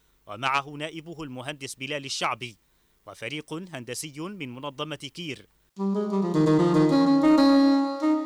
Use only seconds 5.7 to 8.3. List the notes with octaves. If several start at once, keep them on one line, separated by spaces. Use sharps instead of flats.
G3
G#3
G3
F3
D#3
D#3
F3
D#3
C#4
C#4
D#4
C#4
D#4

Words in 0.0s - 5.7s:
ومعه نائبه المهندس بلال الشعبي وفريق هندسي من منظمة كير